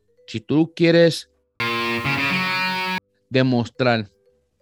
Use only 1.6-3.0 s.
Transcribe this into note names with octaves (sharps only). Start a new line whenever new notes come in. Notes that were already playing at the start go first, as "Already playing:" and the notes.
Already playing: A#2
C#3
C#3
F#3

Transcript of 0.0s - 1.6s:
Si tú quieres